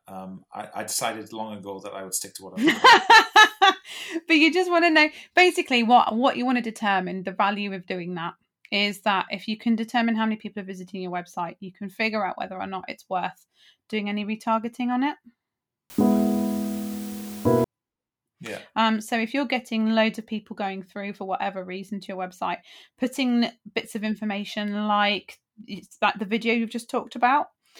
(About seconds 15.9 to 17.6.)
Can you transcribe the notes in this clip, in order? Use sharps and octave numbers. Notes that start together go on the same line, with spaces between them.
G#3 B3 E4
B2 A#3 E4 B4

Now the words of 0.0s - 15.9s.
Um, I, I decided long ago that I would stick to what I but you just want to know basically what what you want to determine the value of doing that is that if you can determine how many people are visiting your website you can figure out whether or not it's worth doing any retargeting on it